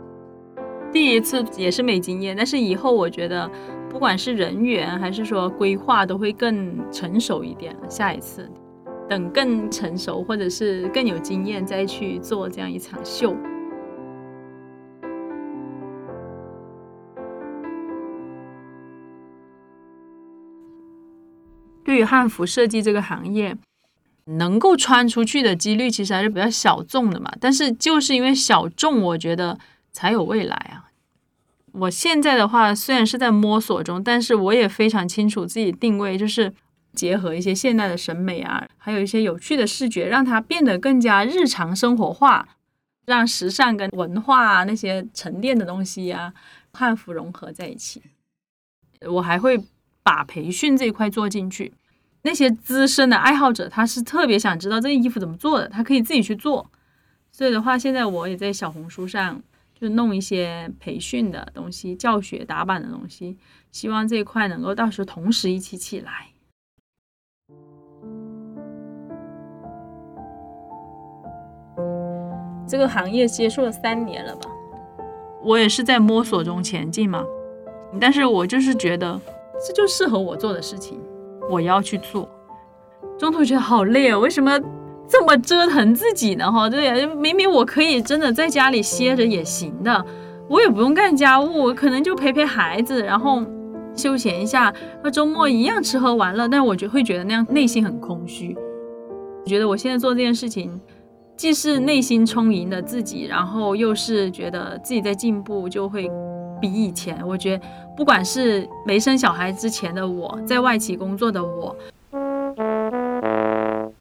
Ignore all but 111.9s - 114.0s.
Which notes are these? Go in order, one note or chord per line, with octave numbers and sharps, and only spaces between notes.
C#4
A3
B3
A2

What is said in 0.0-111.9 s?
第一次也是没经验，但是以后我觉得，不管是人员还是说规划，都会更成熟一点。下一次，等更成熟或者是更有经验，再去做这样一场秀。对于汉服设计这个行业，能够穿出去的几率其实还是比较小众的嘛。但是就是因为小众，我觉得才有未来啊。我现在的话虽然是在摸索中，但是我也非常清楚自己定位，就是结合一些现代的审美啊，还有一些有趣的视觉，让它变得更加日常生活化，让时尚跟文化那些沉淀的东西啊，汉服融合在一起。我还会。把培训这一块做进去，那些资深的爱好者，他是特别想知道这件衣服怎么做的，他可以自己去做。所以的话，现在我也在小红书上就弄一些培训的东西、教学打板的东西，希望这一块能够到时候同时一起起来。这个行业接触了三年了吧，我也是在摸索中前进嘛，但是我就是觉得。这就适合我做的事情，我要去做。中途觉得好累啊，为什么这么折腾自己呢？哈，对，明明我可以真的在家里歇着也行的，我也不用干家务，可能就陪陪孩子，然后休闲一下。那周末一样吃喝玩乐，但我就会觉得那样内心很空虚。我觉得我现在做这件事情，既是内心充盈的自己，然后又是觉得自己在进步，就会。比以前，我觉得不管是没生小孩之前的我，在外企工作的我，